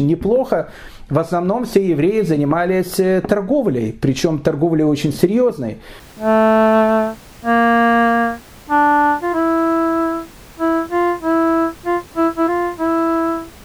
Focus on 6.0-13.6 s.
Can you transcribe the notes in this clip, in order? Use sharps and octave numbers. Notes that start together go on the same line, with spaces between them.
A3
A#3
D4
F4
E4
E4
F4
E4
F4
E4
E4
F4
E4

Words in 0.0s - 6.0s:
неплохо, в основном все евреи занимались э, торговлей, причем торговлей очень серьезной.